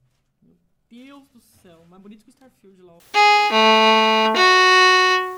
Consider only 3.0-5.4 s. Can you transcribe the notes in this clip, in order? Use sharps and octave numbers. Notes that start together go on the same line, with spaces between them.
G#4
A3
F#4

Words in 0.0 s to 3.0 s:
Meu Deus do céu. Mais bonito que o Starfield lá.